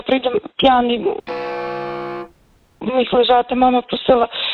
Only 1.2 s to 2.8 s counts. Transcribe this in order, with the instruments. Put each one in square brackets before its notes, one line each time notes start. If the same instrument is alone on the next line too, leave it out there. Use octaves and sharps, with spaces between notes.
[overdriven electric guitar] F4 B4